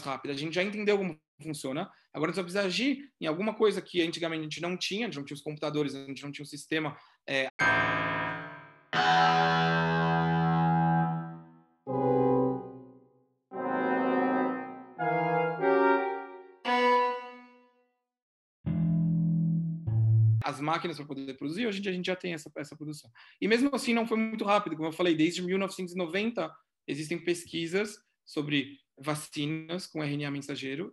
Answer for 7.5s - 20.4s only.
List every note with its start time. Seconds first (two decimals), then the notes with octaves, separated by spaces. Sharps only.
7.59 A1 D2 G6 C7 C#7
8.94 E2 F#5
11.88 B1 C3 F#3 C4 G#4 B4
13.54 D#2 G#2 B2 F#3 B3 C4
14.98 D#3 E3 F5 G#5
15.60 C#4 F#4 G4 A#4
16.65 B3
18.66 E3 G#3 D4
19.87 A2